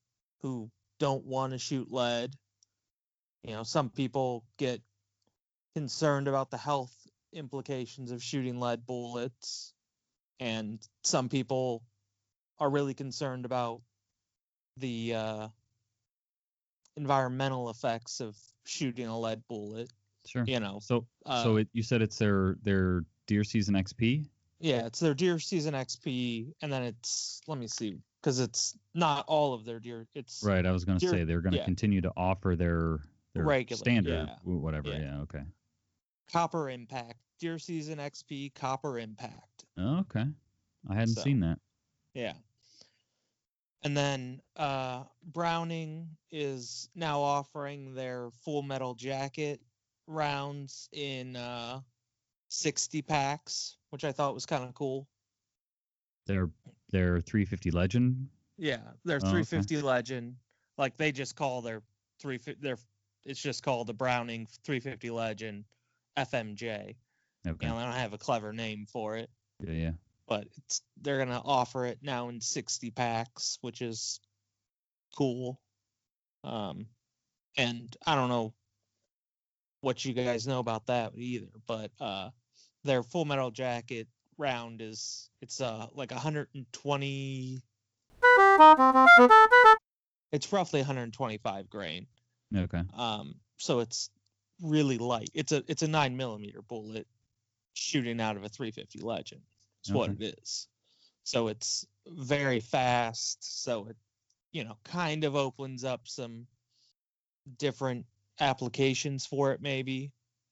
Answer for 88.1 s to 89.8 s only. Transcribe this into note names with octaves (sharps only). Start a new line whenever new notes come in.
B4
G4
D#4
C4
C4
F5
B3
A4
B4
A4